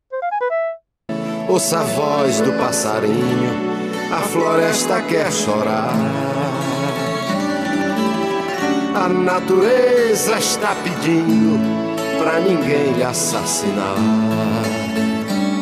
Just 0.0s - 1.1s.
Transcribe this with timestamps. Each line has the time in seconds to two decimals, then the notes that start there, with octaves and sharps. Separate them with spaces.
0.13 C5
0.22 F5
0.31 G#5
0.41 B4
0.50 E5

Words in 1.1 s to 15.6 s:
Ouça a voz do passarinho, a floresta quer chorar. A natureza está pedindo pra ninguém lhe assassinar.